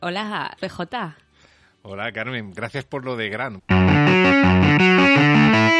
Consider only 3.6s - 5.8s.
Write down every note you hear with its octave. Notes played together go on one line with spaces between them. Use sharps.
F#2
D3
F#3
C#4
F#2
D3
F#3
C#4
D3
A3
E4